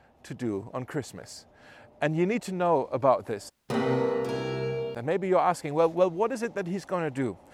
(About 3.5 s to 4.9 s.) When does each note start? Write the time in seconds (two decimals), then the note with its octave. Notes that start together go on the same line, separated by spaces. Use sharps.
3.70 C2 C3 A#3 B4
4.25 E4 A#4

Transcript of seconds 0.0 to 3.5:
to do on Christmas. And you need to know about this.